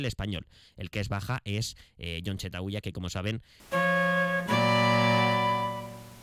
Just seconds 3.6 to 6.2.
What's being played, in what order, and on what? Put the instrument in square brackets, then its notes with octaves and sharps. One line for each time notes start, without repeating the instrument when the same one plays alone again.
[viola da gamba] F3 [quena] C#5
[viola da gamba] A#2 F#3 D5 [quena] B5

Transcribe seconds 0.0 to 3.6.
español. El que es baja es eh, John Chetauya, que como saben